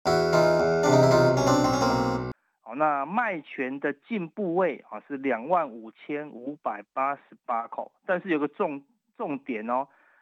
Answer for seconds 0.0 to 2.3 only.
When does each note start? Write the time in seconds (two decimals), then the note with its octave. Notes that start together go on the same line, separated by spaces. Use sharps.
0.06 E2 E4 F#4
0.33 E3 D#4 F4
0.60 E2
0.83 C3 D4
0.93 D#4
1.03 E4
1.11 B1 D#4 F4
1.37 B1 C#4
1.47 C4 D4
1.64 B1 C4
1.73 C#4
1.81 A#3 C4
1.90 B1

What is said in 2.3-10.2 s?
好，那卖权的进部位啊是两万五千五百八十八口，但是有个重重点哦，